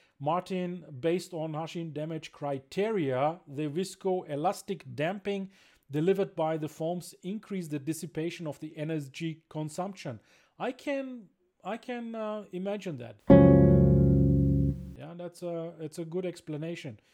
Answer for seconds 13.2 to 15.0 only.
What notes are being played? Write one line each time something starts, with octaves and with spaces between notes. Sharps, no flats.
C#2 F#2 F3 C#4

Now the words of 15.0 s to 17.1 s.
Yeah, that's a it's a good explanation.